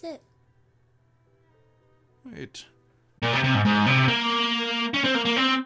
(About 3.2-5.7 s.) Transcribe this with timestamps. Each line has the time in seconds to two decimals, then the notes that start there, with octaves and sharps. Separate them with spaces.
3.22 A#2
3.33 C3
3.44 C3
3.55 G#2
3.65 G#2
3.86 C3
4.08 A#3
4.94 C#4
5.04 C4
5.15 A#3
5.25 A#3
5.36 C4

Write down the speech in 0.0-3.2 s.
it? It